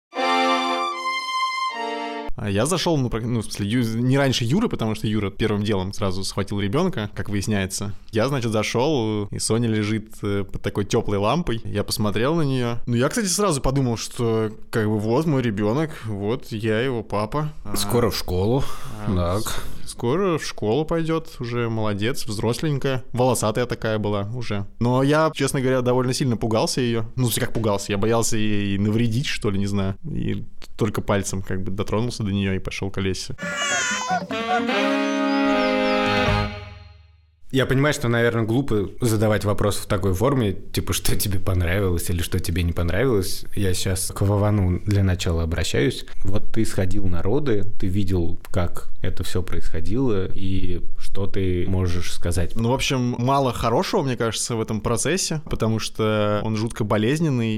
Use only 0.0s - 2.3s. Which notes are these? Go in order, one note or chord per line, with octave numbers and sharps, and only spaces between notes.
C4 F4 A4 D6
C6
A#3 D4 A4 A#5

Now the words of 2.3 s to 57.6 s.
А я зашел, ну, ну, в смысле, Ю- не раньше Юры, потому что Юра первым делом сразу схватил ребенка, как выясняется. Я, значит, зашел, и Соня лежит э, под такой теплой лампой. Я посмотрел на нее. Ну, я, кстати, сразу подумал, что, как бы, вот мой ребенок, вот я его папа. А, Скоро в школу. Так. Скоро в школу пойдет, уже молодец, взросленькая. Волосатая такая была уже. Но я, честно говоря, довольно сильно пугался ее. Ну, как пугался, я боялся ей навредить, что ли, не знаю. И только пальцем как бы дотронулся до нее и пошел к Олесе. Я понимаю, что, наверное, глупо задавать вопрос в такой форме, типа, что тебе понравилось или что тебе не понравилось. Я сейчас к Вовану для начала обращаюсь. Вот ты сходил на роды, ты видел, как это все происходило, и что ты можешь сказать? Ну, в общем, мало хорошего, мне кажется, в этом процессе, потому что он жутко болезненный,